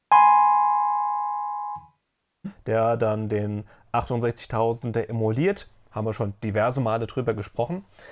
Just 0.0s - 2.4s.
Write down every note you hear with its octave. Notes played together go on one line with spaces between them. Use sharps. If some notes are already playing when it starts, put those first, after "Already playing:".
G#5 B5 C6